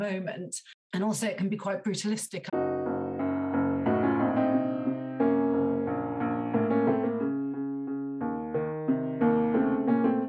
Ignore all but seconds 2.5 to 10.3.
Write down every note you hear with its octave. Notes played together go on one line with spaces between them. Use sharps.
F#1 D#4 F#4
F#1
F#2
F#1
A2 D#4 F#4
C#4 F4
A#1 C4 D#4
C4 D#4
C3
C3
F#2 A#3 C#4
F#1
A#1
A#1
A2 A#3
A#3 C#4
A2 A3 C4
A#3
C#3
C#3
C#3
D#2
D#3
C3
D#2 A#3
C#3 A3 C4
A#2 A#3 C#4
A3 C4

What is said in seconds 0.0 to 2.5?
moment. And also, it can be quite brutalistic.